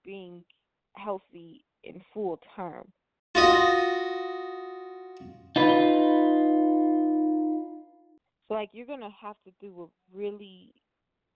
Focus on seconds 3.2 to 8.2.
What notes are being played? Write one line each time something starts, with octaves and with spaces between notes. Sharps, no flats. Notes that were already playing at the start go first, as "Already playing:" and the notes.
F4 F#4 D#5
D#4 F4 B4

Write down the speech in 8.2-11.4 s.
So like you're going to have to do a really